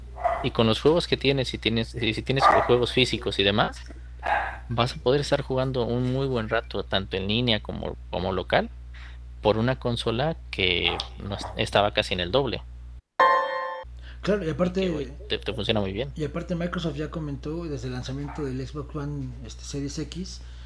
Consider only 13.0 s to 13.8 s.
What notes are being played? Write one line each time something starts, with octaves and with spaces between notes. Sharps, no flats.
C5 C#5 A5 C6 A6 A#6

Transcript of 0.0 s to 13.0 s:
y con los juegos que tienes, si tienes, si tienes juegos físicos y demás, vas a poder estar jugando un muy buen rato, tanto en línea como, como local, por una consola que no estaba casi en el doble.